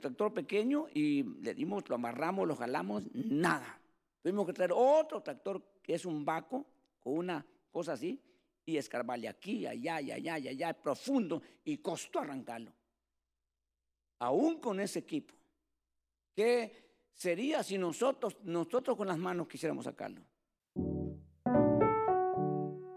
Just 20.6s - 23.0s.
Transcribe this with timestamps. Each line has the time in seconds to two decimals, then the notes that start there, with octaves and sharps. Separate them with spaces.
20.76 E2 D3 F#3
21.46 B3
21.54 B1 A2 F#3 D4
21.81 A4
22.08 F#4
22.34 D3 F#3 F#4